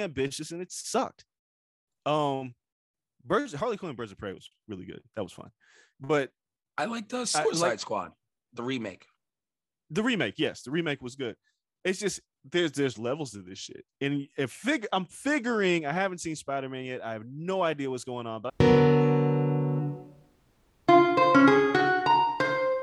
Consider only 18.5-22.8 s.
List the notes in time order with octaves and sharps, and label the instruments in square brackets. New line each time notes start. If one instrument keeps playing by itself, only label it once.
[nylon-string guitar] D3 F#3 B3 A#4
[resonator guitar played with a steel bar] F4
C5
C#4
G#4
F#4
A#5
C5